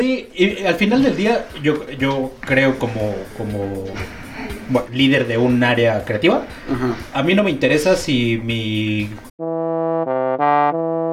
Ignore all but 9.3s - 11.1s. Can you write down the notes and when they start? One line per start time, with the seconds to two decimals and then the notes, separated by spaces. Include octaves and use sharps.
9.40 E3
10.06 C3
10.39 D3
10.72 E3